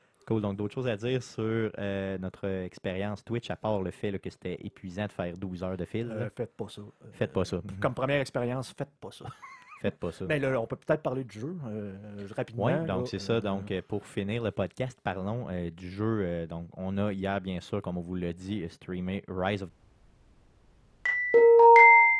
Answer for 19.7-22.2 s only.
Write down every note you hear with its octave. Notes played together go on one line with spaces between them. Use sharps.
B6
A#4
A#5
C7